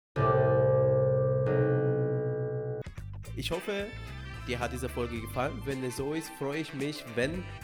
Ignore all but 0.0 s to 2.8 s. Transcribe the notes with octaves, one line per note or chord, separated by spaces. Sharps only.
C2 A2 D5
B1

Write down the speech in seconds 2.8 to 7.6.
Ich hoffe, dir hat diese Folge gefallen. Wenn es so ist, freue ich mich, wenn